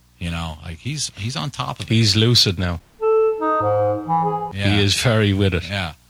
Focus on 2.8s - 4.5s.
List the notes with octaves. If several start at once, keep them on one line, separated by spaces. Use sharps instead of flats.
A4
D#4
G#2
E3
G#4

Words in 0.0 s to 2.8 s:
You know, like he's he's on top of it. He's lucid now.